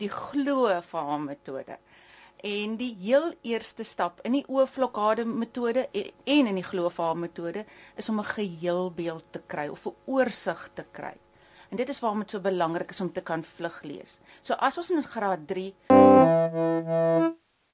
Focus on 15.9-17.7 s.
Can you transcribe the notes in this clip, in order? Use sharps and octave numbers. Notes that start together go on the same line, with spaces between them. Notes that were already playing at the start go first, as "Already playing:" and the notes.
Already playing: G2 C4
E3
E3
E3
E4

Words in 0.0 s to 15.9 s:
die glo vir haar metode. En die heel eerste stap in die oofvlokade metode en in die glo vir haar metode is om 'n geheelbeeld te kry of 'n oorsig te kry. En dit is waarom dit so belangrik is om te kan vlug lees. So as ons in graad 3